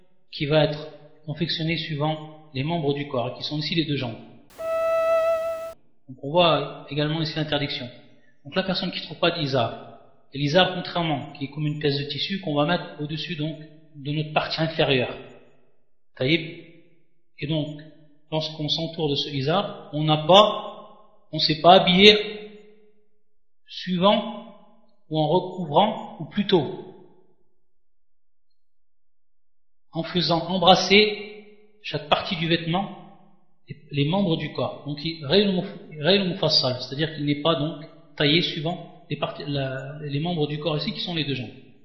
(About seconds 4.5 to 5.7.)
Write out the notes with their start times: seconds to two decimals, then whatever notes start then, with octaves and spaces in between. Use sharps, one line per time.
4.61 E5